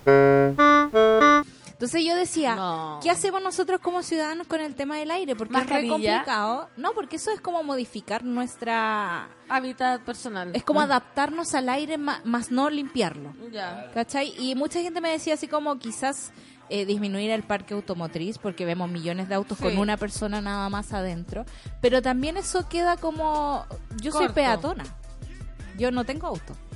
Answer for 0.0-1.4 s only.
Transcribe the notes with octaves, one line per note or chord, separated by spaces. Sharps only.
C#3
D4
A3
D4